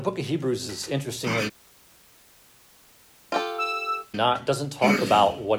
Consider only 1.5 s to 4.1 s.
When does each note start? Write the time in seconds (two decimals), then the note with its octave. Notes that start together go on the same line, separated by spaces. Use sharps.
3.32 F4 G4 A4
3.58 E6